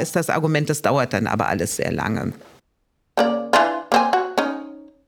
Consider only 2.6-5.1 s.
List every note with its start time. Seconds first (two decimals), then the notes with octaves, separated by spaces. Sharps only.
3.17 C#3 A#3 D5
3.53 E3 D4 F4
3.92 A#3 C4 G#5
4.13 F#4
4.38 C#4 D#4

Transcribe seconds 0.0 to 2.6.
ist das Argument, das dauert dann aber alles sehr lange.